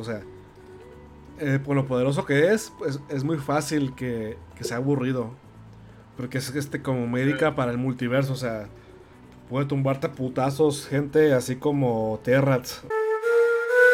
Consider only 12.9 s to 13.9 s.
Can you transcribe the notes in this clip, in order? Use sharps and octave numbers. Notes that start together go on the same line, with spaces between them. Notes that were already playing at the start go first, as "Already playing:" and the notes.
Already playing: A4
A#4
B4